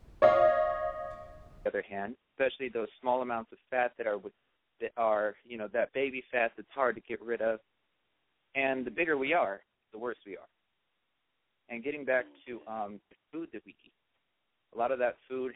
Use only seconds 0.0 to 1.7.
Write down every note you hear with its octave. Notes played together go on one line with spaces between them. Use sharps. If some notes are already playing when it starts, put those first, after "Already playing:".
C#5 D#5 F5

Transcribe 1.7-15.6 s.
other hand, especially those small amounts of fat that are with, that are, you know, that baby fat that's hard to get rid of, and the bigger we are, the worse we are. And getting back to um, the food that we eat, a lot of that food